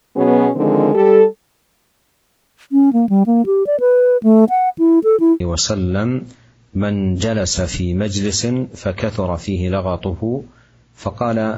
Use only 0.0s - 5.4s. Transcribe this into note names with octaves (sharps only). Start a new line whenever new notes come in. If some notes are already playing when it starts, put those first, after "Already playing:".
B2 F#3 B3 C#4 G#4
D3 D#3 F3 G#3 C4
G3 G4 A4
C#4
A#3
G3
A#3
G4
D5
B4
A3
F#5
E4
A4
E4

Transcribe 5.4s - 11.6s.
وسلم من جلس في مجلس فكثر فيه لغطه فقال